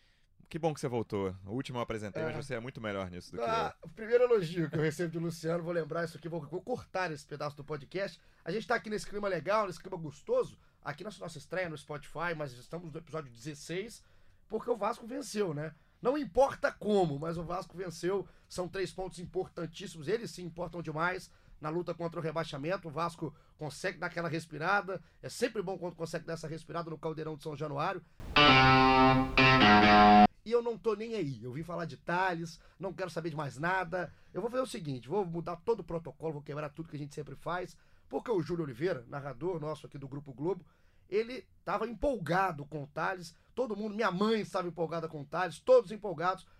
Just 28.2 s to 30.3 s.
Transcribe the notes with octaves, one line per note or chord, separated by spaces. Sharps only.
D3
C3
C3
G#2
G#2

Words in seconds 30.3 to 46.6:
E eu não tô nem aí. Eu vim falar de detalhes, não quero saber de mais nada. Eu vou fazer o seguinte: vou mudar todo o protocolo, vou quebrar tudo que a gente sempre faz. Porque o Júlio Oliveira, narrador nosso aqui do Grupo Globo, ele estava empolgado com o Thales. Todo mundo, minha mãe estava empolgada com o Thales, todos empolgados.